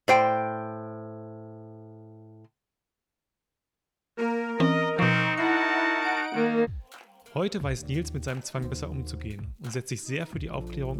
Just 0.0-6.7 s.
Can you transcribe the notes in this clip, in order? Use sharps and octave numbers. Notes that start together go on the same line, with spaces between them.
A2 C5 G5
A#3 A#4
E3 C4 C#4 D#5
B2 F3 C4 D#4 C#6
E4 F#4 A#4 F#5 A5 C7
F#5 D7
D#3 A#3